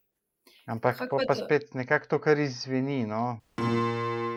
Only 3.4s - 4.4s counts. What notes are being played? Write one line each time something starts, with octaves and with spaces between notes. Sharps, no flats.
A#2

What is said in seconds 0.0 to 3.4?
ampak pa pa spet nekako to, kar izveni. No.